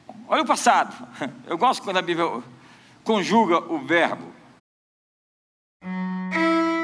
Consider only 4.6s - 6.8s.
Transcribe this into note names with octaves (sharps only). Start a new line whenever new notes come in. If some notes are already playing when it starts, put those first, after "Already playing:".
F#3
E4